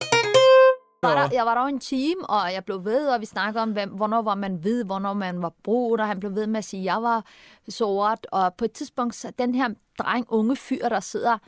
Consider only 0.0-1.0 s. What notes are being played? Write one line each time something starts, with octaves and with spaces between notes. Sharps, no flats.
D#5
A#4
G#4
C5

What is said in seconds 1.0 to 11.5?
var, der, jeg var der over en time, og jeg blev ved, og vi snakkede om, hvem, hvornår var man hvid, hvornår man var brun, og han blev ved med at sige, at jeg var sort. Og på et tidspunkt, så den her dreng, unge fyr, der sidder